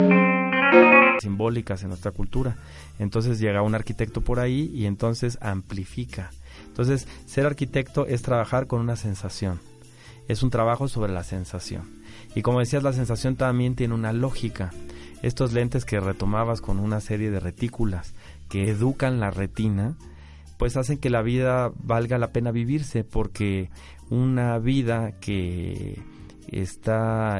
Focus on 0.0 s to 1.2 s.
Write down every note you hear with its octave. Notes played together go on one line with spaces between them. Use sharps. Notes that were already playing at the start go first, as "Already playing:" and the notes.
Already playing: F#3 C#4 G#4
C4
C4
C#4
A#3 D#4 F4 C5
D#4
C#4
C4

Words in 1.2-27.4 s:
simbólicas en nuestra cultura. Entonces llega un arquitecto por ahí y entonces amplifica. Entonces, ser arquitecto es trabajar con una sensación. Es un trabajo sobre la sensación. Y como decías, la sensación también tiene una lógica estos lentes que retomabas con una serie de retículas que educan la retina, pues hacen que la vida valga la pena vivirse, porque una vida que está